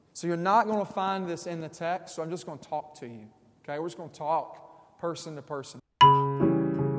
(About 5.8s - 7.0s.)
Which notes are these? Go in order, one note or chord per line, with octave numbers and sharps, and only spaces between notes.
C#3 B5
E3 G3 C#4 E4
C#3